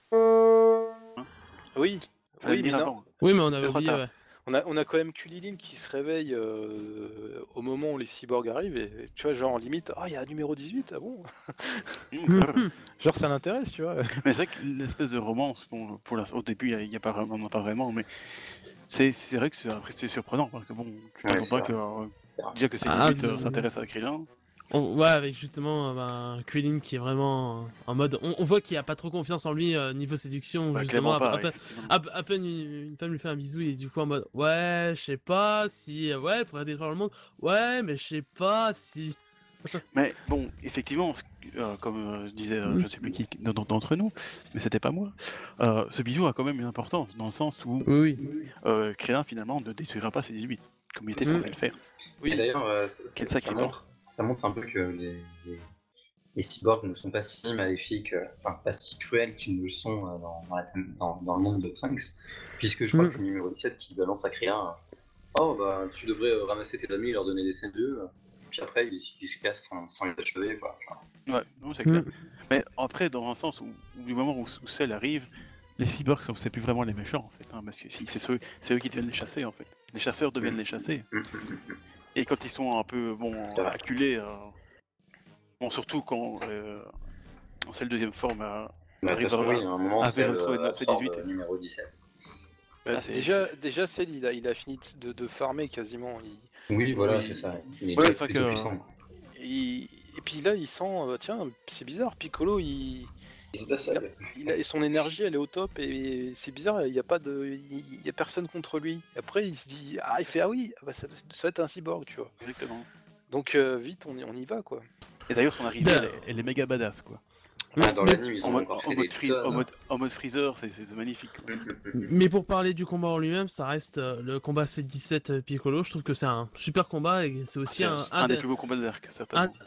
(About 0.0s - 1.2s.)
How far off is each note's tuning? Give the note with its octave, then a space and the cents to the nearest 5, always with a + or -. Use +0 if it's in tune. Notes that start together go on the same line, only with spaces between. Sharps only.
A3 +40